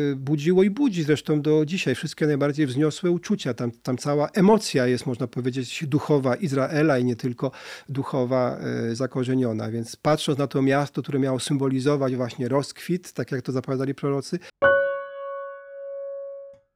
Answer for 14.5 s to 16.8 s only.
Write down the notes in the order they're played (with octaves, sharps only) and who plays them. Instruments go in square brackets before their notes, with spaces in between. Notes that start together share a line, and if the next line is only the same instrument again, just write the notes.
[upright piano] C#5 F#6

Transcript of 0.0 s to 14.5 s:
budziło i budzi zresztą do dzisiaj wszystkie najbardziej wzniosłe uczucia. Tam, tam cała emocja jest, można powiedzieć, duchowa Izraela i nie tylko duchowa zakorzeniona. Więc patrząc na to miasto, które miało symbolizować właśnie rozkwit, tak jak to zapowiadali prorocy,